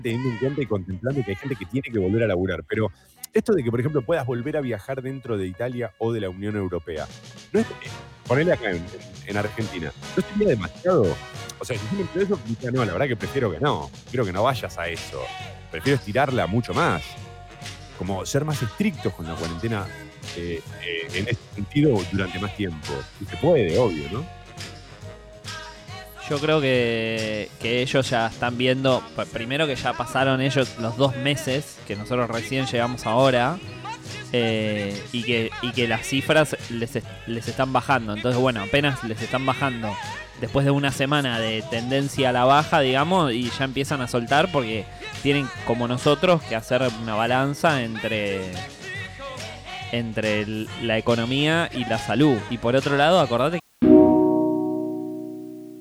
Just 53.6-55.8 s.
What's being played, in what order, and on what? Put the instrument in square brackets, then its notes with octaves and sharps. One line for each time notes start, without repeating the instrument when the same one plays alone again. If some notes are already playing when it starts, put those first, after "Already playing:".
[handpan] B3 D#4 F#4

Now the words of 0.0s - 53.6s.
teniendo en cuenta y contemplando que hay gente que tiene que volver a laburar, pero esto de que, por ejemplo, puedas volver a viajar dentro de Italia o de la Unión Europea, no es, ponerle acá en, Argentina, ¿no sería demasiado? O sea, si me eso, no, la verdad que prefiero que no, quiero que no vayas a eso, prefiero estirarla mucho más como ser más estrictos con la cuarentena eh, eh, en este sentido durante más tiempo. Y se puede, obvio, ¿no? Yo creo que, ellos ya están viendo, primero que ya pasaron ellos los dos meses, que nosotros recién llegamos ahora, eh, y, que, y que las cifras les, les están bajando. Entonces, bueno, apenas les están bajando después de una semana de tendencia a la baja, digamos, y ya empiezan a soltar porque tienen, como nosotros, que hacer una balanza entre entre la economía y la salud. Y por otro lado, acordate